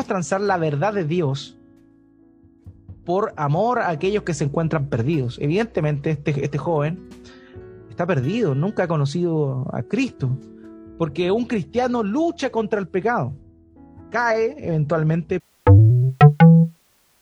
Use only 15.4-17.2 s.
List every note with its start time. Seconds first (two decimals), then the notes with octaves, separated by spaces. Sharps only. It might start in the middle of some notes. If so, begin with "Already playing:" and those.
15.67 G2
15.78 A2
15.90 B2
16.03 C3
16.21 D3
16.40 E3